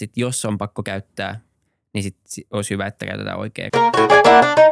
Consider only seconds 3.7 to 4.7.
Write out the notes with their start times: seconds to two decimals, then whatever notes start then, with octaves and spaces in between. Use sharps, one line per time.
3.73 A#3 A#4
3.94 A2 F#4
4.10 G#4 D5 F5 G#5
4.24 A#3 D4 E4 F#5
4.42 D4
4.57 D#4